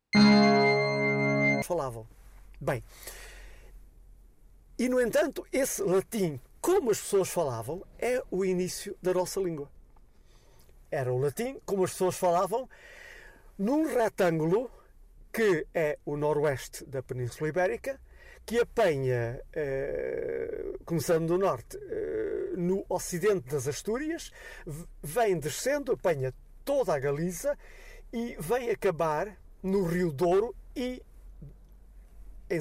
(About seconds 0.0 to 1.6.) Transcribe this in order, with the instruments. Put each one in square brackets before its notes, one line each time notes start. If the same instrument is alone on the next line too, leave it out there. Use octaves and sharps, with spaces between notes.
[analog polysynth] C#3 G#3 C7